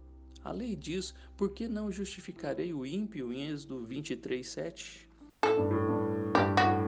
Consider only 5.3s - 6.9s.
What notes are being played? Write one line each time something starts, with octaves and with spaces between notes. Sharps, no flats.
A2 A4
G2
A2
G2
G2 G4
F#4
A2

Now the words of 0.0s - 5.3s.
A lei diz: Por que não justificarei o ímpio em Êxodo 23, 7?